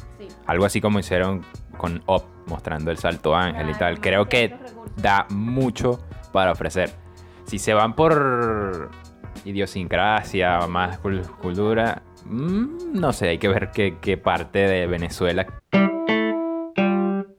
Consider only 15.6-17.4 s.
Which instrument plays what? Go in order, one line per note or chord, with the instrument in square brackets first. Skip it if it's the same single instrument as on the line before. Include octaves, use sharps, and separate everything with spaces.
[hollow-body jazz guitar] G3 [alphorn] E4
[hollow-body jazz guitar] A3
[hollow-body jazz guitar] G3 [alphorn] F4